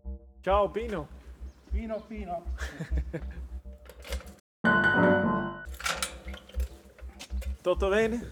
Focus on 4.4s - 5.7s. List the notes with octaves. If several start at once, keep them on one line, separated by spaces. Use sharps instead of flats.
G1 F#6
F#6
G2 F#3 B3
F#6
G1